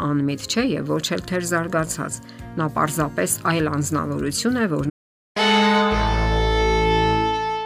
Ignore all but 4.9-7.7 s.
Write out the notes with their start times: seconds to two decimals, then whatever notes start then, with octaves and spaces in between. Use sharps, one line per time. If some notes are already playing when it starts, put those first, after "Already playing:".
5.36 G#3 A4 F#5
5.91 A1 A4